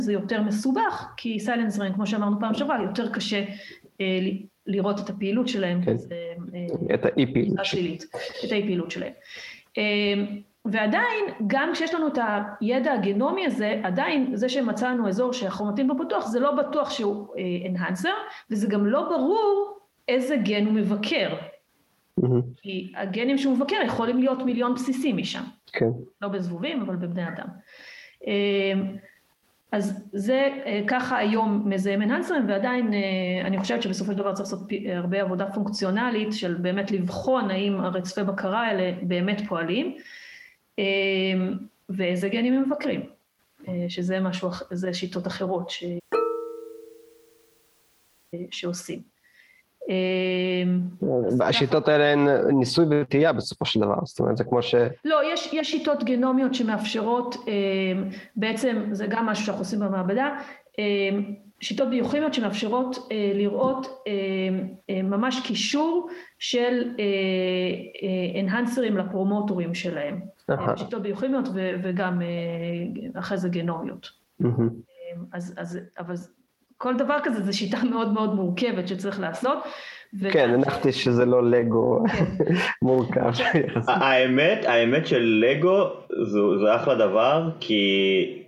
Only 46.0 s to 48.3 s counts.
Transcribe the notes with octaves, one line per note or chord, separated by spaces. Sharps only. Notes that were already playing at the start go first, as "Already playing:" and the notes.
E4 A4 A#4